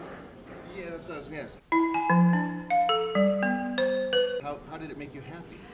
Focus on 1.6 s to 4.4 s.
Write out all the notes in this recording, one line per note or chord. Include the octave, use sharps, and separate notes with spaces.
E4
G#5
F3
D4
F5
A4
G3
B3
C5
B4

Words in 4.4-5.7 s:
How, how did it make you happy?